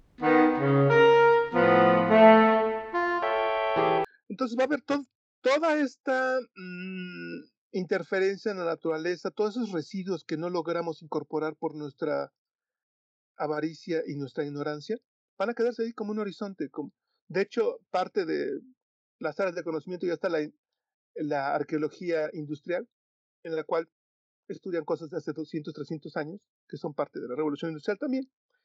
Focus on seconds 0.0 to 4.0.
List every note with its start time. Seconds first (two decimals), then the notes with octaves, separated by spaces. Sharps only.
0.21 D#3 B3
0.58 C#3
0.90 A#4
1.53 A2 F3 B3
2.09 A3
2.94 F4
3.22 A4 C#5 E5 G5
3.76 E3 G4 G#4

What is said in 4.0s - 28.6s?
entonces va a haber toda esta mm, interferencia en la naturaleza, todos esos residuos que no logramos incorporar por nuestra avaricia y nuestra ignorancia, van a quedarse ahí como un horizonte. Como, de hecho, parte de las áreas de conocimiento ya está la, la arqueología industrial, en la cual estudian cosas de hace 200, 300 años, que son parte de la revolución industrial también.